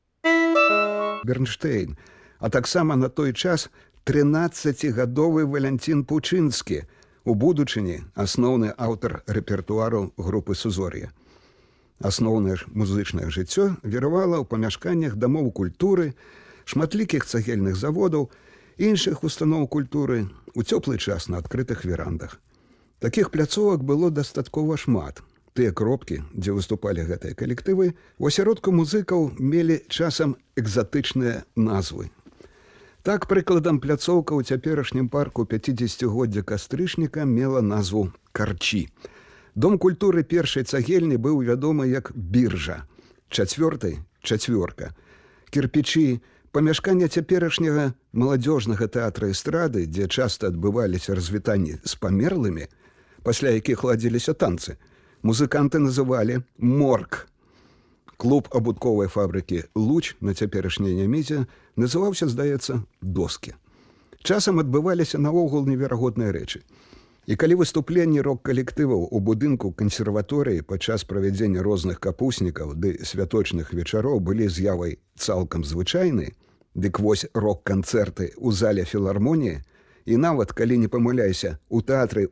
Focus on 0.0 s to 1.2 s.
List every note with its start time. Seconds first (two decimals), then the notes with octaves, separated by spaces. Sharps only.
0.25 E4 B6
0.55 D5 E6
0.70 G#3
0.99 C#6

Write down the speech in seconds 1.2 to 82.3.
Бернштейн, а таксама на той час 13гадовы валянцін пучынскі у будучыні асноўны аўтар рэпертуару групы сузор'я асноўнае ж музычнае жыццё веравала ў памяшканнях дамоў культуры шматлікіх цагельных заводаў іншых устаноў культуры у цёплы час на адкрытых верандах. Таких пляцовак было дастаткова шмат. Тыя кропкі дзе выступалі гэтыя калектывы у асяродку музыкаў мелі часам экзатычныя назвы Так прыкладам пляцоўка ў цяперашнім парку 50годдзя кастрычніка мела назву карчі. Дом культуры першай цагельні быў вядомы як біржа. Чацвёртай чацвёрка. Кірпічы, памяшкання цяперашняга маладзёжнага тэатра эстрады, дзе часта адбываліся развітанні з памерлымі, пасля якіх ладзіліся танцы. Музыканты называлі морг клуб абутковай фабрыкі луч на цяперашняй нямізе называўся здаецца доскі часам адбываліся наогул неверагодныя рэчы. І калі выступленні рок-калектываў у будынку кансерваторыі падчас правядзення розных капуснікаў ды святочных вечароў былі з'явай цалкам звычайны дык вось рок-канцэрты ў зале філармоніі і нават калі не памыляйся у тэатры